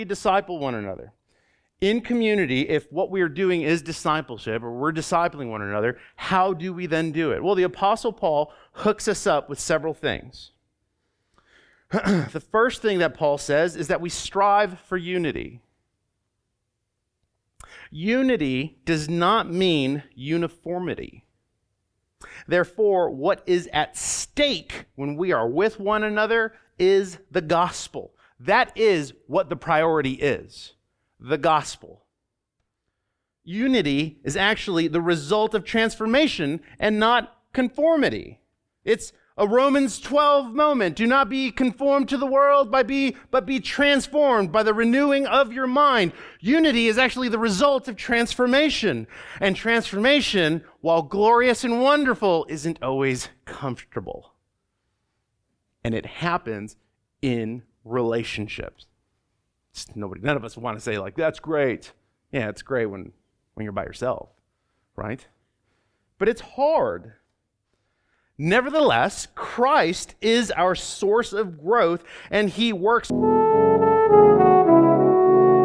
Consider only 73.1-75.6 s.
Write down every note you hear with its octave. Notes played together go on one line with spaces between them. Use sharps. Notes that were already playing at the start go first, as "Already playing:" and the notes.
Already playing: E2 B2 G#3 B3
A4
F#2 C#3 G#3
A4
E2 C#3 F#3 A3 G#4
F#4
C#3 G#3 B3 E4
F#4
C#3 E3 A3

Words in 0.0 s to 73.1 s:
disciple one another? In community, if what we are doing is discipleship or we're discipling one another, how do we then do it? Well, the Apostle Paul hooks us up with several things. the first thing that Paul says is that we strive for unity. Unity does not mean uniformity. Therefore, what is at stake when we are with one another is the gospel. That is what the priority is the gospel. Unity is actually the result of transformation and not conformity. It's a Romans 12 moment. Do not be conformed to the world, by be, but be transformed by the renewing of your mind. Unity is actually the result of transformation. And transformation, while glorious and wonderful, isn't always comfortable. And it happens in relationships. nobody, none of us want to say, like, that's great. Yeah, it's great when, when you're by yourself, right? But it's hard. Nevertheless, Christ is our source of growth and he works